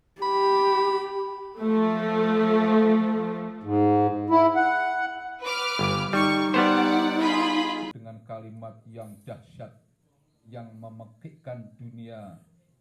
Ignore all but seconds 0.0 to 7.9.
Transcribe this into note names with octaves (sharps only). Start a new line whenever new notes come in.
G4 B5
F3 A3
G#2
E4
F#5
B4 D6 F6
G1
G3 D#4 C#6
G3 B3 C5 D5 F#5
F4 G#4 B5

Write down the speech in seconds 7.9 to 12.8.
dengan kalimat yang dahsyat yang memekikkan dunia